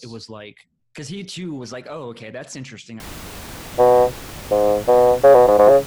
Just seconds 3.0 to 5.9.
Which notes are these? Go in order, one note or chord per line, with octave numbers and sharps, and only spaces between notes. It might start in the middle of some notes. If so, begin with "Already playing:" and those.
B2
G#2
B2
C#3
B2
G#2
G#2
C#3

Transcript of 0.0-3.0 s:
it was like because he too was like, oh, okay, that's interesting.